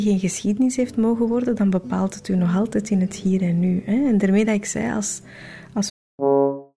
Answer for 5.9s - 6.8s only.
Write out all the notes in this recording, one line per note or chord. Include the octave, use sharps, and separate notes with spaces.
C#3